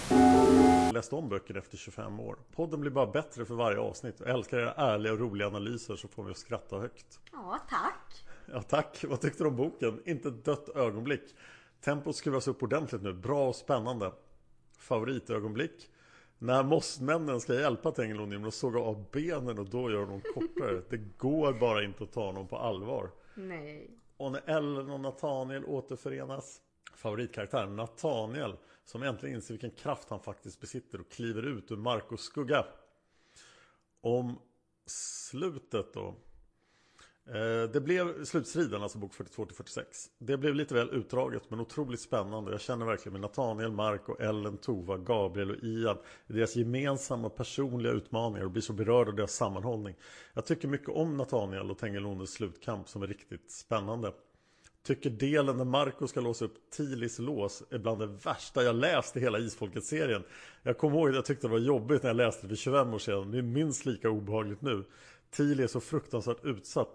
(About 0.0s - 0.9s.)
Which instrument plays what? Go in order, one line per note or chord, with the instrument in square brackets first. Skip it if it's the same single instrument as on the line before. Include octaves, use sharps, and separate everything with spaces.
[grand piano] F2 F#4 G#4
G4 A4
F2
F#4 G#4